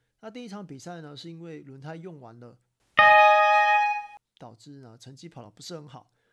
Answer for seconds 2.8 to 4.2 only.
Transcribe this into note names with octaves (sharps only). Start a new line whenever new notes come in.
D#5 G#5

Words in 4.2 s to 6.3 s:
导致呢成绩跑得不是很好。